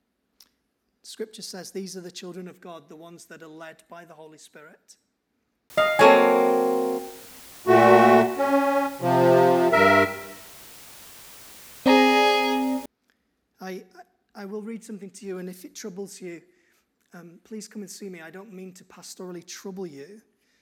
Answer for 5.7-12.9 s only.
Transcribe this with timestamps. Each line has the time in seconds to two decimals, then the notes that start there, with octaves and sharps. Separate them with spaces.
5.77 D#5 F5
5.99 F#3 A#3 C4 A4 C#5 G#5
7.67 A#2 A3 F#4
8.37 C#4
9.01 C3 F3
9.72 G2 A#4 E5
11.86 C4 G#4 D5 A#5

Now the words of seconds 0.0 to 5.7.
Scripture says these are the children of God, the ones that are led by the Holy Spirit.